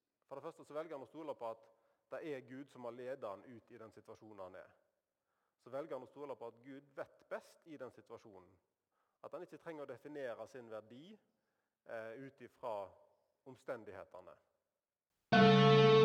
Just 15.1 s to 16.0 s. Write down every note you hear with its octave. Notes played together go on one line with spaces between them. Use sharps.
C#3 G3 A3 A4 F5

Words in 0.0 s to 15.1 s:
For det første så velger han å stole på at det er Gud som har ledet han ut i den situasjonen han er. Så velger han å stole på at Gud vet best i den situasjonen. At han ikke trenger å definere sin verdi eh, ut ifra omstendighetene.